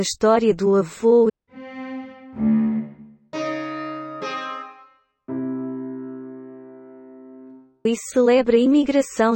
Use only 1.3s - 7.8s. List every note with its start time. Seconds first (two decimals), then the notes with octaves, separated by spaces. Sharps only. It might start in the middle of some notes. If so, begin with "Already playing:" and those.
1.53 C4
2.36 D2
3.33 C#3 D#4
4.22 C4 G#4
5.28 C3 E4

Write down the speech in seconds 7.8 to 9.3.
e celebra a imigração